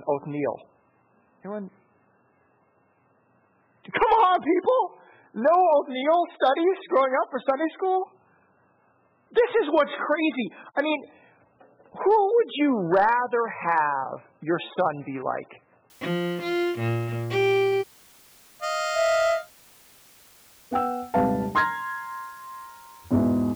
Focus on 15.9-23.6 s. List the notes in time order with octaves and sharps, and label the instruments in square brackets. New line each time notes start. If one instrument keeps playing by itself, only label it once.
[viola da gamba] F3
F4
A#2
G4
[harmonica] D#5 F5
[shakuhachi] E5
[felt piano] B3 F#5 G5 E6
D#1 G#1 C3 B4 F5 A5
A#5 C6 F6 G#6 A#6
E2 G#2 B2 E4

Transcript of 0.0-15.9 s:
Othniel? Anyone? Come on, people! No Othniel studies growing up for Sunday school? This is what's crazy. I mean, who would you rather have your son be like?